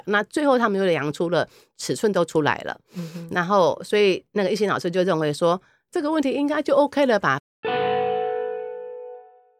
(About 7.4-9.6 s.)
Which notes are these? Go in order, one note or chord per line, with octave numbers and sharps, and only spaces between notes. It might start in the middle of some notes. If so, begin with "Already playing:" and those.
A4 B4 F#5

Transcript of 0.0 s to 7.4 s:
那最后他们又量出了尺寸都出来了。然后，所以那个一心老师就认为说，这个问题应该就 OK 了吧？